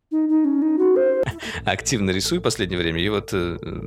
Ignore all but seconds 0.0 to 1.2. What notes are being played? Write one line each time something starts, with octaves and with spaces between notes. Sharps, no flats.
D#4
D#4
C#4
D#4
F#4
C5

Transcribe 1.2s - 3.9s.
активно рисую в последнее время, и вот, э,